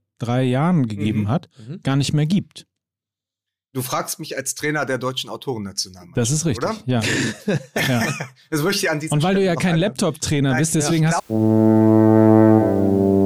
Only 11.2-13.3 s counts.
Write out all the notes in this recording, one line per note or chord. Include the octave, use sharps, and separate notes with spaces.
A2
G2